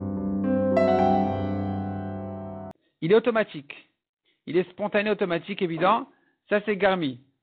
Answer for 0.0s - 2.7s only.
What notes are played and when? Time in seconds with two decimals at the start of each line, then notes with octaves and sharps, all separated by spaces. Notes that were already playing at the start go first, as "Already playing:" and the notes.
Already playing: G2 F#3 C4
0.16 G2
0.44 C4
0.71 F#3
0.77 E5
0.88 F#5
0.98 G2 G5
1.26 G2